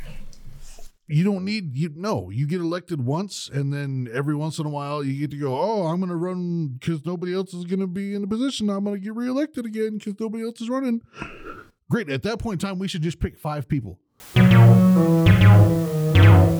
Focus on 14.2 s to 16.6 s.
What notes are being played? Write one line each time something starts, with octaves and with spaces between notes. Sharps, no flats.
B2 F#3
A#2
F#3
E3
G#2 F#3
G#2
E3
D#3
F#2 E3
G#2
F#2